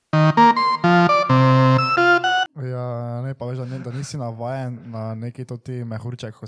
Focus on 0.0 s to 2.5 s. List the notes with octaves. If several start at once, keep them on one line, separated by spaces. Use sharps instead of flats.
D#3
A#3
C6
F3
D5
C3
E6
F4
F#5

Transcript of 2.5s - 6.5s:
Ja, ne, pa veš, da, ne, da nisi navajen na neki to ti mehurček, ko